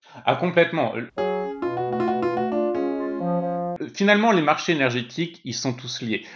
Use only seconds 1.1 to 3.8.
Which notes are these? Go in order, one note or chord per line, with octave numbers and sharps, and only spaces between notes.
F#3 G#4
C#4
B2 F4
F#4
A3
F#4
F4
B2 F#4
F4
A3
F#4
D4 F4
G#3 C#4
F4
F3
F3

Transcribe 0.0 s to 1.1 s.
Ah complètement.